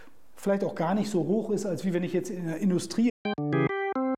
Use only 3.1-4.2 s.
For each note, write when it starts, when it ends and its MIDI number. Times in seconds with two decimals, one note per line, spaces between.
3.25 3.33 56
3.25 3.33 79
3.38 3.53 50
3.53 3.67 49
3.53 3.67 52
3.53 3.67 67
3.53 3.67 68
3.69 3.92 67
3.96 4.14 60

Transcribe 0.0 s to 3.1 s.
vielleicht auch gar nicht so hoch ist, als wie wenn ich jetzt in der Industrie